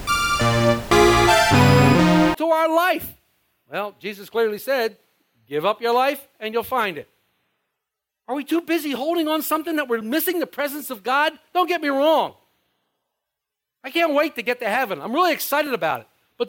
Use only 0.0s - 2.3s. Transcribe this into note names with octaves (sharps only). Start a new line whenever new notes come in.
D6 F6
A#2 D5
A#1 F4 G#4 D6 B6
E5 F5 A5 G6 A6 D7
G2 C#3 B3 D#7
F3 D#4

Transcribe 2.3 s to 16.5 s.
to our life. Well, Jesus clearly said, give up your life and you'll find it. Are we too busy holding on something that we're missing the presence of God? Don't get me wrong. I can't wait to get to heaven. I'm really excited about it. But